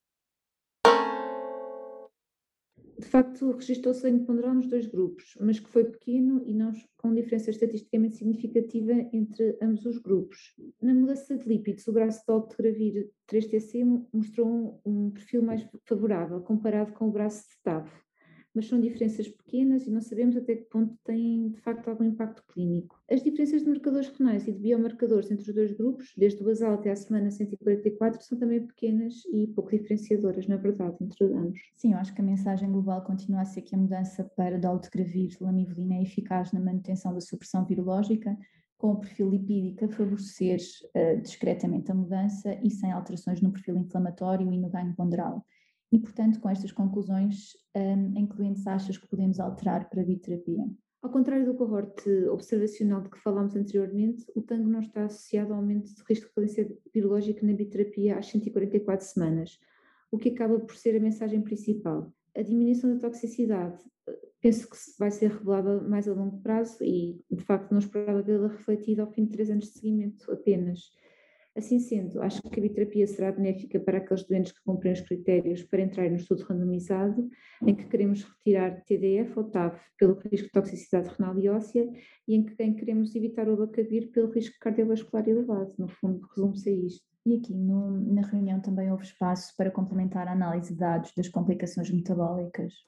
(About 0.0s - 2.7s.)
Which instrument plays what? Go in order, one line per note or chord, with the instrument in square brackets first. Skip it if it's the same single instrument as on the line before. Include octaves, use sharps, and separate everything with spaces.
[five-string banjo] A3 C4 C#4 [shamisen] A#4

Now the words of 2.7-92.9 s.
De facto registrou-se ganho ponderal nos dois grupos, mas que foi pequeno e não com diferença estatisticamente significativa entre ambos os grupos. Na mudança de lípidos, o braço de dolutegravir 3TC mostrou um perfil mais favorável comparado com o braço de TAV mas são diferenças pequenas e não sabemos até que ponto têm de facto algum impacto clínico. As diferenças de marcadores renais e de biomarcadores entre os dois grupos, desde o basal até à semana 144, são também pequenas e pouco diferenciadoras, na verdade, entre ambos. Sim, eu acho que a mensagem global continua a ser que a mudança para dolutegravir lamivudina é eficaz na manutenção da supressão virológica, com o perfil lipídico a favorecer uh, discretamente a mudança e sem alterações no perfil inflamatório e no ganho ponderal. E, portanto, com estas conclusões, um, em clientes achas que podemos alterar para a bioterapia? Ao contrário do cohorte observacional de que falámos anteriormente, o tango não está associado ao aumento de risco de falência virológica na bioterapia às 144 semanas, o que acaba por ser a mensagem principal. A diminuição da toxicidade penso que vai ser revelada mais a longo prazo e, de facto, não esperava vê-la refletida ao fim de três anos de seguimento apenas. Assim sendo, acho que a bioterapia será benéfica para aqueles doentes que cumprem os critérios para entrar no estudo randomizado, em que queremos retirar TDF ou TAV pelo risco de toxicidade renal e óssea e em que queremos evitar o abacavir pelo risco cardiovascular elevado. No fundo, resume-se a isto. E aqui no, na reunião também houve espaço para complementar a análise de dados das complicações metabólicas.